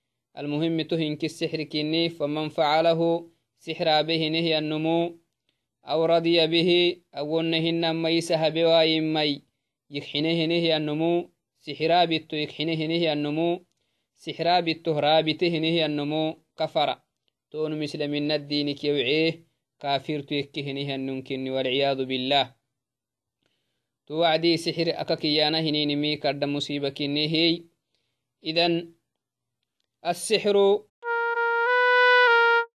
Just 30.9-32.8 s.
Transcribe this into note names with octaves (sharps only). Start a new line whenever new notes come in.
A#4
A#4
B4
A#4